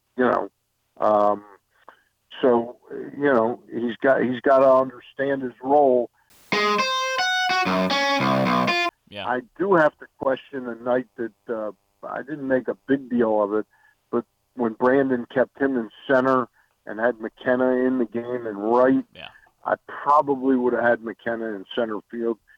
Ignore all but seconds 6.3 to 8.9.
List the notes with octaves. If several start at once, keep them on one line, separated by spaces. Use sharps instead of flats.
G#3
C5
F#5
F#4
F#2
C#4
C2
B1
F4